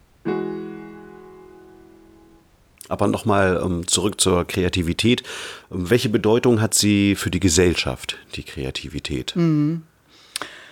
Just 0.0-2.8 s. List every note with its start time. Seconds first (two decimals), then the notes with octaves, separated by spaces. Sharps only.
0.25 E3 G#3 F#4